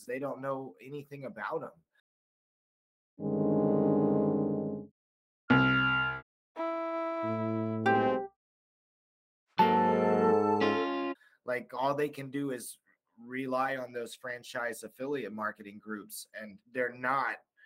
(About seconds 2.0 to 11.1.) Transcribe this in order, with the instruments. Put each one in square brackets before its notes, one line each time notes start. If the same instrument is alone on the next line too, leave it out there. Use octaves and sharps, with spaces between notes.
[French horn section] G2 D3 D#3 G#3 C4 C#4
[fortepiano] C2 [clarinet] F6
[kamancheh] E4
[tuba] A2
[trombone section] B1 G#3 C4 [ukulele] G4
[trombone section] G#2 [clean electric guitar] F#3 A#3 [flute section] A4 [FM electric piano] A5
[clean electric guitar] C#4 F4